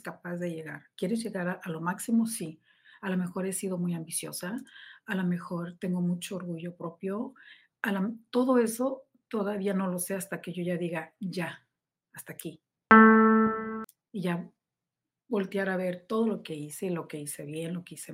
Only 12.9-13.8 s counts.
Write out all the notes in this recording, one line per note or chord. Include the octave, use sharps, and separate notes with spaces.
A3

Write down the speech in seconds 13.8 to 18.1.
Y ya voltear a ver todo lo que hice, lo que hice bien, lo que hice